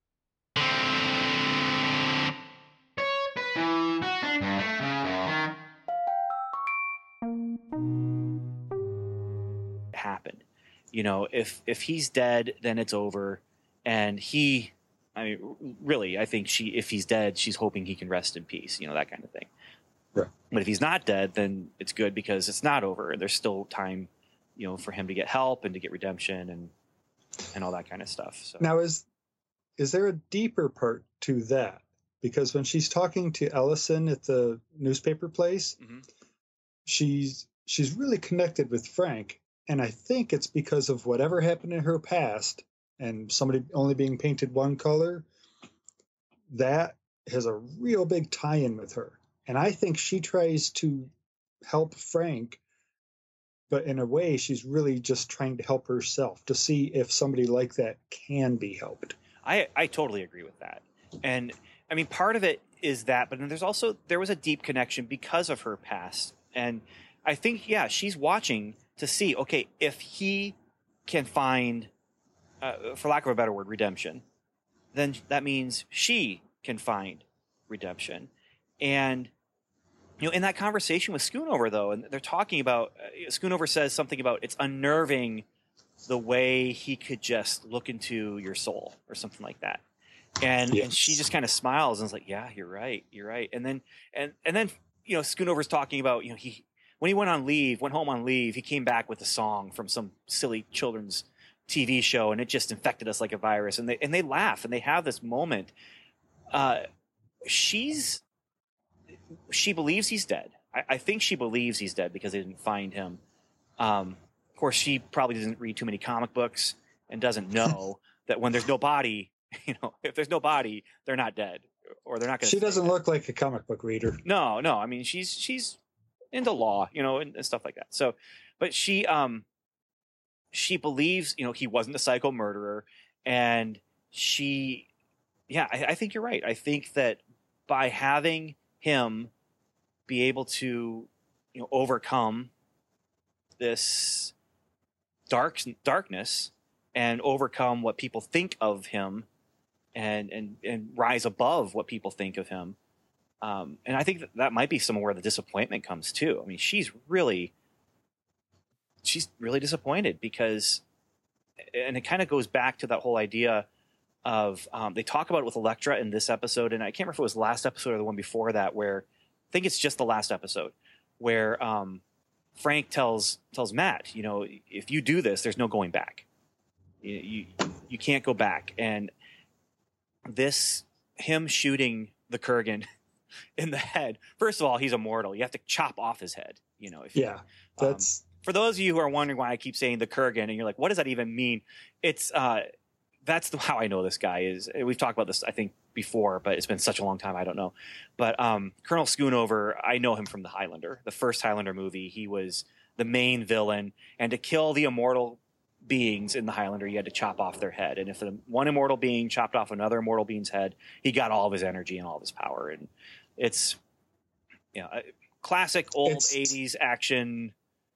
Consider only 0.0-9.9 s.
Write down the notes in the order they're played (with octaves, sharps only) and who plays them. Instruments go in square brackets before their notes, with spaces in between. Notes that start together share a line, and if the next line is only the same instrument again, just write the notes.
[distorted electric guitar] D3 C4
C#5
B4
E3
F#4
D4
G2
A3
C#3
F#2
D#3
[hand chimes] F5
G5
E6
C#6
D7
[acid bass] A#3
[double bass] B2 [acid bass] D#4
[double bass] G#2 [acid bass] G4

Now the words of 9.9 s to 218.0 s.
happened. You know, if if he's dead, then it's over, and he. I mean, really, I think she. If he's dead, she's hoping he can rest in peace. You know, that kind of thing. Right. But if he's not dead, then it's good because it's not over, and there's still time, you know, for him to get help and to get redemption and and all that kind of stuff. So Now, is is there a deeper part to that? Because when she's talking to Ellison at the newspaper place, Mhm. she's she's really connected with Frank, and I think it's because of whatever happened in her past and somebody only being painted one color. That has a real big tie-in with her, and I think she tries to help Frank but in a way she's really just trying to help herself to see if somebody like that can be helped I, I totally agree with that. And I mean, part of it is that, but there's also, there was a deep connection because of her past. And I think, yeah, she's watching to see, okay, if he can find, uh, for lack of a better word, redemption, then that means she can find redemption. And, you know, in that conversation with Schoonover, though, and they're talking about, uh, Schoonover says something about it's unnerving the way he could just look into your soul or something like that. And and she just kind of smiles and is like, "Yeah, you're right, you're right." And then and and then you know Schoonover's talking about you know he when he went on leave, went home on leave, he came back with a song from some silly children's TV show, and it just infected us like a virus. And they and they laugh and they have this moment. Uh, she's she believes he's dead. I, I think she believes he's dead because they didn't find him. Um, of course, she probably doesn't read too many comic books and doesn't know that when there's no body, you know, if there's no body, they're not dead or they're not going to. she doesn't look like a comic book reader No, no. I mean, she's she's into law, you know, and, and stuff like that. So, but she um she believes, you know, he wasn't a psycho murderer, and she, yeah, I, I think you're right. I think that by having him be able to, you know, overcome this dark darkness and overcome what people think of him and and and rise above what people think of him um, and I think that, that might be some where the disappointment comes too. I mean, she's really, she's really disappointed because, and it kind of goes back to that whole idea of um, they talk about it with Elektra in this episode, and I can't remember if it was last episode or the one before that, where I think it's just the last episode where um, Frank tells tells Matt, you know, if you do this, there's no going back. You you, you can't go back, and this him shooting the Kurgan in the head. First of all, he's immortal. You have to chop off his head. You know, if you- yeah that's for those of you who are wondering why I keep saying the Kurgan, and you're like, what does that even mean? It's uh, that's the, how I know this guy is. We've talked about this, I think, before, but it's been such a long time, I don't know. But um, Colonel Schoonover, I know him from the Highlander, the first Highlander movie. He was the main villain, and to kill the immortal beings in the Highlander, you had to chop off their head. And if the one immortal being chopped off another immortal being's head, he got all of his energy and all of his power. And it's, you know, a classic old It's- 80s action